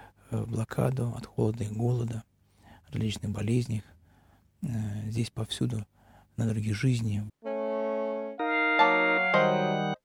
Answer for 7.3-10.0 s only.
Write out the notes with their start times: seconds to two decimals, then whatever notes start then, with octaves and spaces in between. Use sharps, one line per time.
7.44 A3 C#4
8.39 D#4 A#4 F5
8.79 F#3 A#3 A5
9.34 D#3 G3 C5 D#5 F#5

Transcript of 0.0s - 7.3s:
Э, блокаду, от холода и голода, различных болезней. Э, здесь повсюду на дороге жизни, в